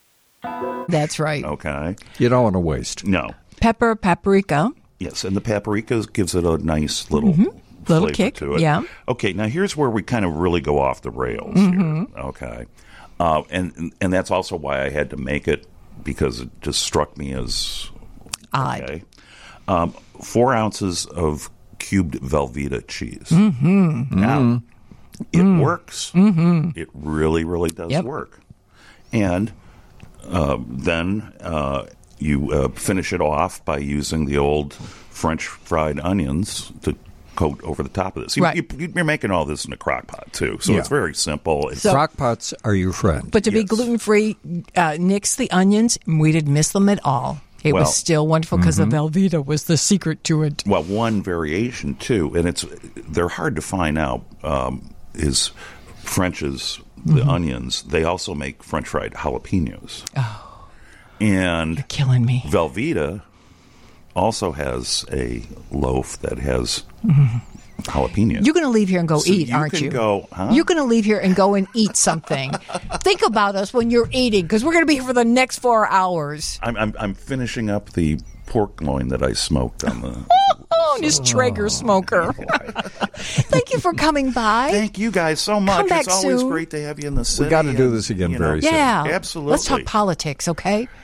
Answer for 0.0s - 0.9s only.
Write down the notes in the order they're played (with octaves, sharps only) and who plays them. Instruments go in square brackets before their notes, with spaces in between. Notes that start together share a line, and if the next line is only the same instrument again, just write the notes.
[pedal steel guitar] B3 E4 [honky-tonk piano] F5 A5
[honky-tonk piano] F#4 B4 C5